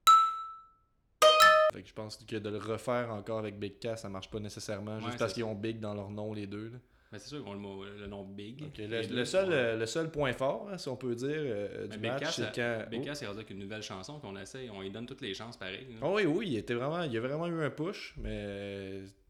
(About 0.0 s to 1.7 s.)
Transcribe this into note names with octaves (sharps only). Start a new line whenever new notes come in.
E6
D#5
E6 A6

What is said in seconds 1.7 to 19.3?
Fait que je pense que de le refaire encore avec Big Cass, ça marche pas nécessairement, Ouais, juste parce qu'ils ont Big dans leur nom, les deux. là. Mais c'est sûr qu'on a le, le nom Big. Le, seul, euh, le seul point fort, hein, si on peut dire, euh, du Mais Big match, c'est quand. Big Oh. Cass, il avec une nouvelle chanson qu'on essaye. On lui donne toutes les chances pareil. Oh oui, oui, il était vraiment, il a vraiment eu un push, mais euh,